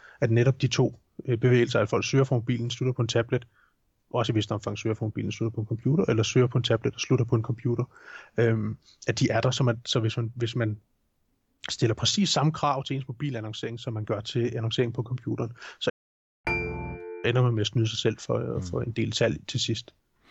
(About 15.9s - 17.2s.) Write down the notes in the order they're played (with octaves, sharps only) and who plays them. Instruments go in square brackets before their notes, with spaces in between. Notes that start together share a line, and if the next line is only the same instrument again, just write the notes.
[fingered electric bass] B1 E2 [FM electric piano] F4 A4 [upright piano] D7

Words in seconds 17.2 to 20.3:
ender man med at snyde sig selv for, mm. for en del salg til sidst.